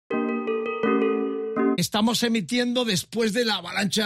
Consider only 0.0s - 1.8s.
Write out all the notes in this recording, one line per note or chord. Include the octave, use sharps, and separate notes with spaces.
A#3 D4 G4 A#4
A#4
A4
A#4
A3 C#4 G4 A#4
A4
A#3 C#4 G4